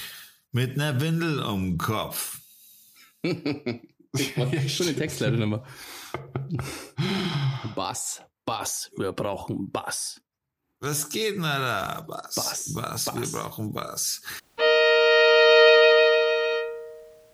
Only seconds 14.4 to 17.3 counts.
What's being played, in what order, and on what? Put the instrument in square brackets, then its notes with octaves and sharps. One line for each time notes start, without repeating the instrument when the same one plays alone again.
[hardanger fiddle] A#4 D#5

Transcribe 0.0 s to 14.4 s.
Mit einer Windel um den Kopf. Schon den Text leider nochmal. Bass, Bass, wir brauchen Bass. Was geht denn da? Bass, Bass, Bass, Bass. wir brauchen Bass.